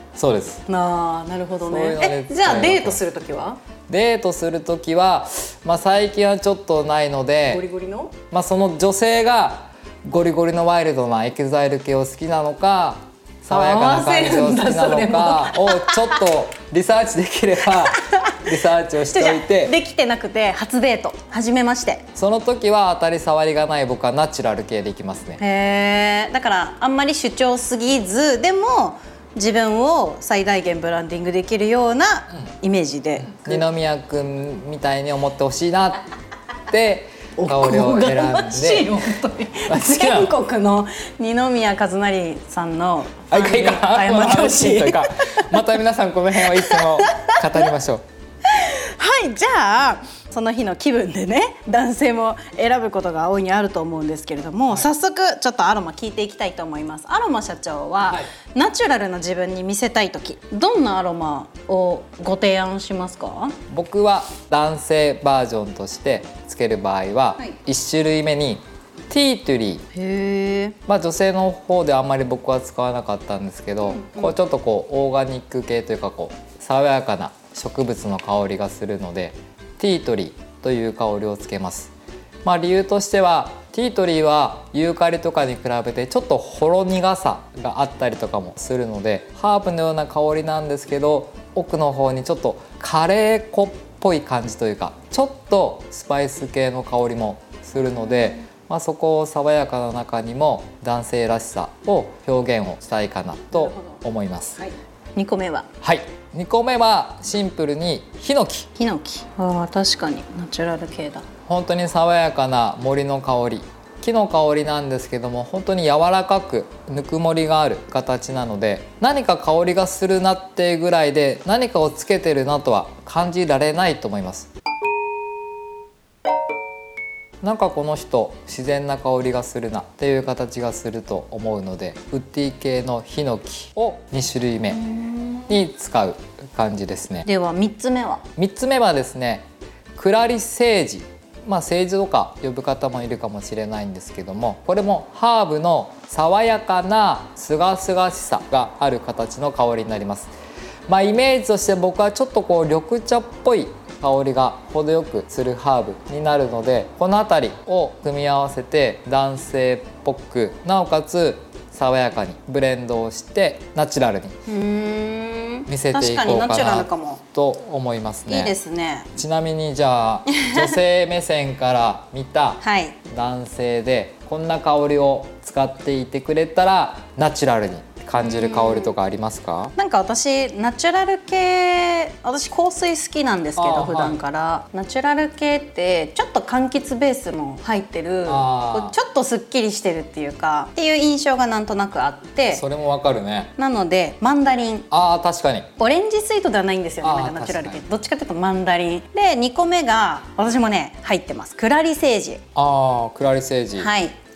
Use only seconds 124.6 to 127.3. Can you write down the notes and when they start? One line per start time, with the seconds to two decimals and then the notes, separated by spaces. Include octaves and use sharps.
124.66 A5
124.82 G#4 A#5 D#7
126.25 C#5 D#5 F#5 A#5
126.49 A4 D7
126.97 C#7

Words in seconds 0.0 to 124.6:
そうです。なあなるほどね。えじゃあデートする時は？デートする時は、まあ、最近はちょっとないのゴリで、ゴリの？まあ、その女性が ゴリゴリのワイルドな EXILE 系を好きなのか 爽やかな感じを好きなのかをちょっとリサーチできればリサーチをして。おいてできてなくて初デート初めましてその時は当たり障りがない僕はナチュラル系でいきますね。へえだからあんまり主張すぎずでも自分を最大限ブランディングできるようなイメージで、二宮君みたいに思ってほしいなって香りを選んで本当に全国の二宮和也さんのあいかいか謝ってほしいというかまた皆さんこの辺はいつも語りましょうはいじゃあその日の気分でね男性も選ぶことが大いにあると思うんですけれども、早速ちょっとアロマ聞いていきたいと思います。アロマ社長は、はい。ナチュラルな自分に見せたい時どんなアロマをご提案しますか？僕は男性バージョンとしてつける場合は、はい。1種類目に ティートゥリー。まあ女性の方であんまり僕は使わなかったんですけど、こうちょっとこうオーガニック系というかこう爽やかな植物の香りがするのでティートリーという香りをつけます。まあ理由としてはティートリーはユーカリとかに比べてちょっとほろ苦さがあったりとかもするのでハーブのような香りなんですけど奥の方にちょっとカレー粉っぽい感じというかちょっとスパイス系の香りもするので、まあ、そこを爽やかな中にも男性らしさを表現をしたいかなと思います。はい 2個目は？はい、2個目はシンプルにヒノキ。ヒノキ。あー確かにナチュラル系だ。本当に爽やかな森の香り木の香りなんですけども本当に柔らかくぬくもりがある形なので何か香りがするなってぐらいで何かをつけてるなとは感じられないと思います。